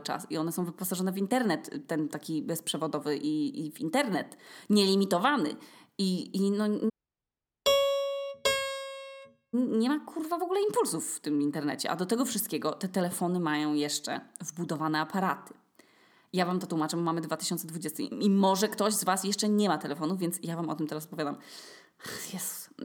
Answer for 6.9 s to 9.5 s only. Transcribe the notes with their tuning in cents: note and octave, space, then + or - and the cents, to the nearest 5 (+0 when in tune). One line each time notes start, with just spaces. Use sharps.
C#5 +5
C#5 -35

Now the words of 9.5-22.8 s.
nie ma kurwa w ogóle impulsów w tym internecie. A do tego wszystkiego te telefony mają jeszcze wbudowane aparaty. Ja Wam to tłumaczę, bo mamy 2020 i może ktoś z Was jeszcze nie ma telefonu, więc ja Wam o tym teraz opowiadam. Jezus.